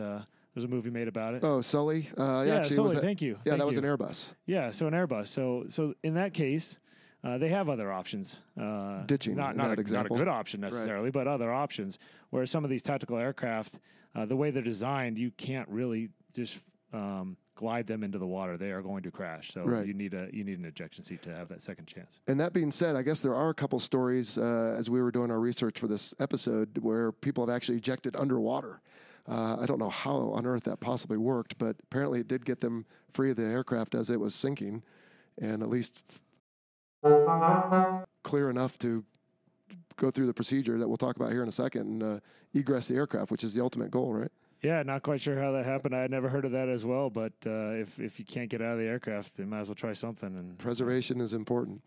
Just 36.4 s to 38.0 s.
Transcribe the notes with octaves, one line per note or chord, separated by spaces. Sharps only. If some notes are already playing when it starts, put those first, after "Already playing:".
D3
E3
E3
F#3
F#3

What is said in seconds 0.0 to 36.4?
Uh, there's a movie made about it. Oh, Sully. Uh, Yeah, actually, Sully, was a- thank you. Yeah, Thank that was an Airbus. Yeah, so an Airbus. So so in that case, uh, they have other options. Uh, Ditching, not not a, not a good option necessarily, but other options. Whereas some of these tactical aircraft, uh, the way they're designed, you can't really just um, glide them into the water. They are going to crash. So Right. you need a you need an ejection seat to have that second chance. And that being said, I guess there are a couple stories uh, as we were doing our research for this episode where people have actually ejected underwater. Uh, I don't know how on earth that possibly worked, but apparently it did get them free of the aircraft as it was sinking, and at least